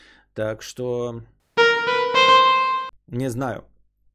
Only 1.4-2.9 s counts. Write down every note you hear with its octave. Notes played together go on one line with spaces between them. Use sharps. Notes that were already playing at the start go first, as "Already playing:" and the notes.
A#4
B4
C5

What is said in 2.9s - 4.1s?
не знаю.